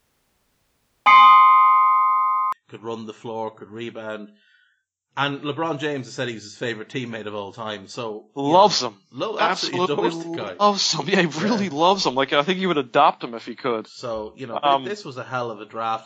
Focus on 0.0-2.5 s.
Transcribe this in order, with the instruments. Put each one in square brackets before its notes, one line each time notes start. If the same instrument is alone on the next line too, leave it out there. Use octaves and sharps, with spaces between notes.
[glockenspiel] G#5 C6 D#6 C7 C#7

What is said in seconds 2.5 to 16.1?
Could run the floor. Could rebound. And LeBron James has said he was his favorite teammate of all time. So Loves know, him. Lo- absolutely, Absolutely guy. loves him. Yeah, he really Yeah. loves him. Like I think he would adopt him if he could. So you know, Um, this was a hell of a draft.